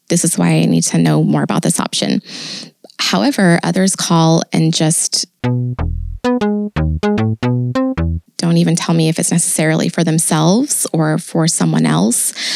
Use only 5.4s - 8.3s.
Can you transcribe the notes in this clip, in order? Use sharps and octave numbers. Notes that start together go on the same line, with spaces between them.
B2
E1
B3
G#3
D#2
G#3
A2
B2
C4
E2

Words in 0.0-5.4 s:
This is why I need to know more about this option. However, others call and just